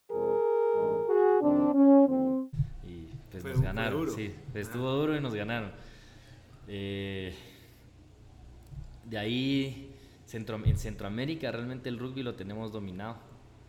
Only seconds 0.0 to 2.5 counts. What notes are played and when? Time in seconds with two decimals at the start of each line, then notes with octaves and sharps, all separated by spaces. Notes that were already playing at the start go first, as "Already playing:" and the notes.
0.10 F2 C3 F3 G#3 C4 G#4 A#4
0.75 A1 G2 E3 G#3
1.08 F#4 G#4
1.41 F2 C3 D#3 C4 D4
1.74 C#4
2.07 D#2 D3 F3 C4